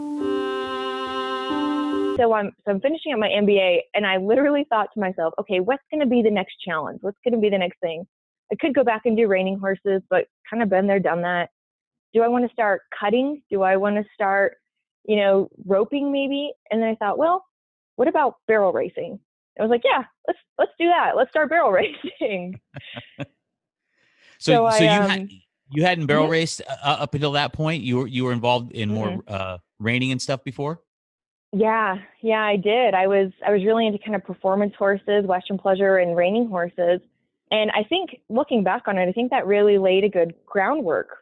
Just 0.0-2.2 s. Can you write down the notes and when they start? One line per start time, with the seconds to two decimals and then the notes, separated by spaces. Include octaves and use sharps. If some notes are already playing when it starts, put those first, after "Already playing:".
Already playing: D4
0.21 C4 G4
0.64 G4
1.07 G4
1.50 D4
1.93 G4